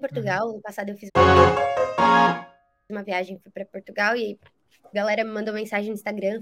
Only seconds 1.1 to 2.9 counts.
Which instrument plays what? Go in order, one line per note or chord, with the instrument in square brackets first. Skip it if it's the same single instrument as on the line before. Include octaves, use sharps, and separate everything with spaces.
[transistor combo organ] F2 C#3 F#3 C#4 F#4 [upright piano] G#4 C5
[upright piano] G#4 C5
C#5 F5
C5 D#5
[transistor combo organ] F3 A#3 C#4 G#4 [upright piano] C#5 F5